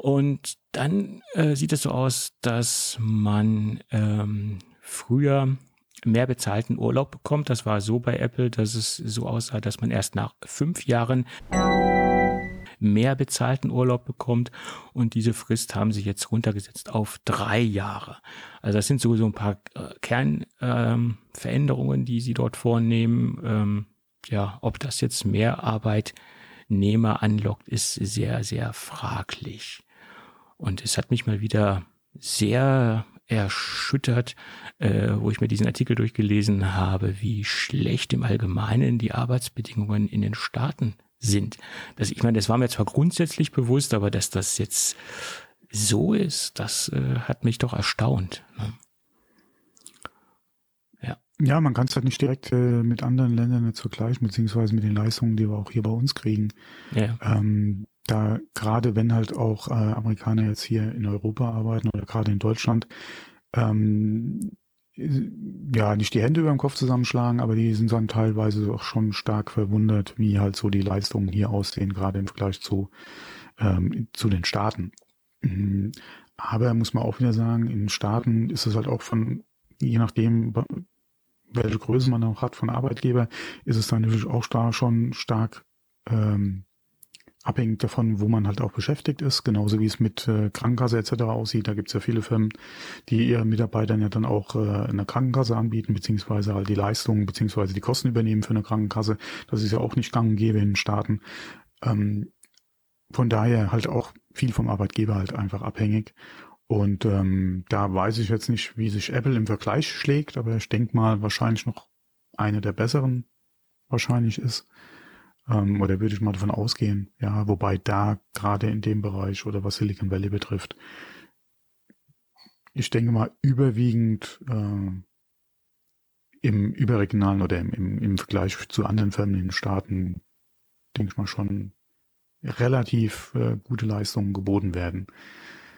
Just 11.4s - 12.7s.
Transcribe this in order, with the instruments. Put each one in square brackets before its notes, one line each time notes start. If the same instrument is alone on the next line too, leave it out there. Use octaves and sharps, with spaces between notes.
[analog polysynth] G1 F#3 B6 [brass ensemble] B3 E4 G5